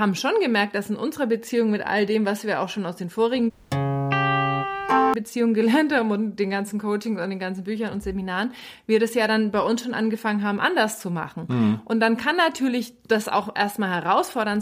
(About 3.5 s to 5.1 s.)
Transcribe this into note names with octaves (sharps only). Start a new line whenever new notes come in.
C#3
G4
A3 C4 A4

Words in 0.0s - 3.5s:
haben schon gemerkt, dass in unserer Beziehung mit all dem, was wir auch schon aus den vorigen